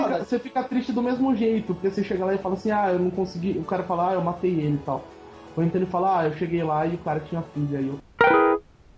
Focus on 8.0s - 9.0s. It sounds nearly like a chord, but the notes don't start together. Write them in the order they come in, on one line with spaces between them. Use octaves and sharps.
A#4 G5 B4 E4 G#4